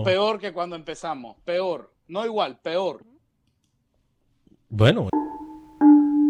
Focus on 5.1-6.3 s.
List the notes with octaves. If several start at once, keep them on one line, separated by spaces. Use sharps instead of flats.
D#4
D4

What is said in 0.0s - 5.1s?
peor que cuando empezamos, peor, no igual, peor. Bueno,